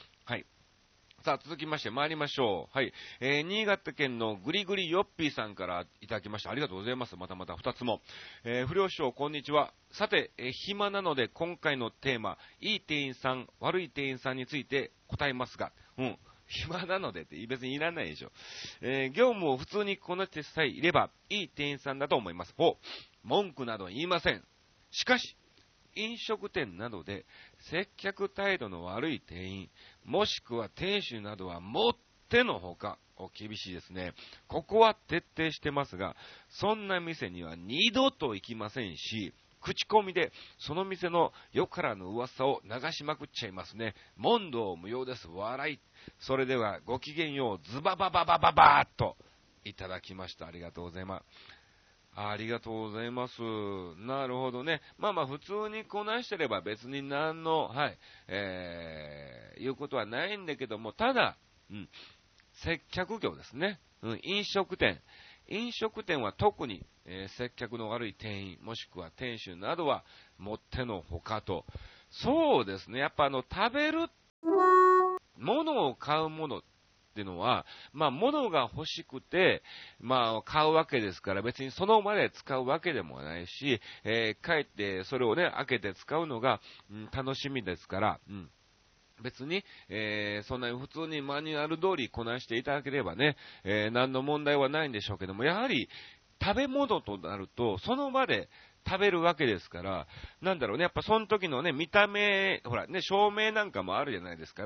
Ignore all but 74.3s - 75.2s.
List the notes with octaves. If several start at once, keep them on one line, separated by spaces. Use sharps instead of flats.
E4
G4
F#4